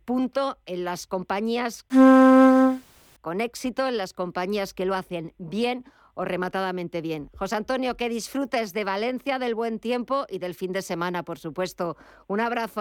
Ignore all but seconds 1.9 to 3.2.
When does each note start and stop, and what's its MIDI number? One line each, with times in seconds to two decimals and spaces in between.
1.91 2.67 60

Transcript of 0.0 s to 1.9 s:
punto en las compañías